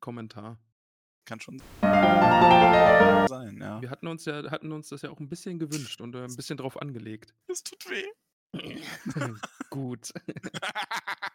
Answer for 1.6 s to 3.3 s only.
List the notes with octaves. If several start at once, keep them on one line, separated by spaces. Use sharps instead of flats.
G2 D#5
F5
F3 G5
A#2 A5
A#5
F3 A5
G5
A3 F5
D#5
A3
D5
G2 A#4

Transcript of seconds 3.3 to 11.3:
sein, ja. Wir hatten uns ja, hatten uns das ja auch ein bisschen gewünscht und äh, ein bisschen drauf angelegt. Das tut weh. Gut.